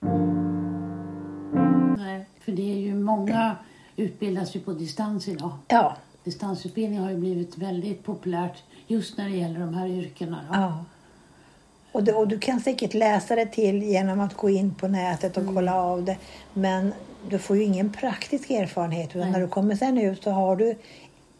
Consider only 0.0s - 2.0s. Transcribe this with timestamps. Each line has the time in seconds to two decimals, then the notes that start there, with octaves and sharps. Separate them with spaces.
0.02 G2 D3 F3 A#3
1.52 D3 F3 C4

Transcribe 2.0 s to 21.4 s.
Nej, för det är ju många utbildas ju på distans idag. Ja, Distansutbildning har ju blivit väldigt populärt just när det gäller de här yrkena. Ja. Och, det, och du kan säkert läsa det till genom att gå in på nätet och kolla av det. Men du får ju ingen praktisk erfarenhet. Utan Nej. när du kommer sen ut så har du eh,